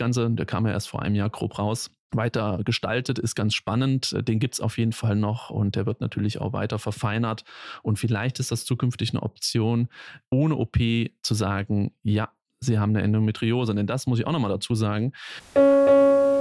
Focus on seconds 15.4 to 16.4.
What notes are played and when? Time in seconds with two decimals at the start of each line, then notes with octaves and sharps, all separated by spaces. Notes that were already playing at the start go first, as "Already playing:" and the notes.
15.56 C#4
15.87 C#4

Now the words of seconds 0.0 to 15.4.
Ganze, der kam ja erst vor einem Jahr grob raus, weiter gestaltet, ist ganz spannend. Den gibt's auf jeden Fall noch und der wird natürlich auch weiter verfeinert. Und vielleicht ist das zukünftig eine Option, ohne OP zu sagen, ja, Sie haben eine Endometriose. Denn das muss ich auch nochmal dazu sagen.